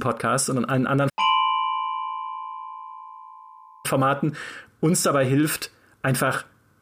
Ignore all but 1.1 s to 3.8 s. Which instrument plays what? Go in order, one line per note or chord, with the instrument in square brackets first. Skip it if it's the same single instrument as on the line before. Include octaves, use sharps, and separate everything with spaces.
[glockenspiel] A5 B5 C6 D7 F7 F#7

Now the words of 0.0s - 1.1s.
Podcast und an allen anderen